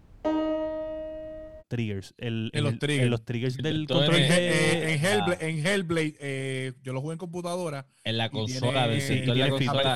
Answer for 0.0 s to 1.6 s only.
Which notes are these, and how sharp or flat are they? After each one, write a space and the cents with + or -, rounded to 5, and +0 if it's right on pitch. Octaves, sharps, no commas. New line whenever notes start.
D#4 +10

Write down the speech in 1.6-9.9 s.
triggers. el- En los el- triggers. En los triggers del control En, de- eh, en Ah. Hellblade, en Hellblade eh, yo lo jugué en computadora. En la y consola, tiene- y la tiene consola.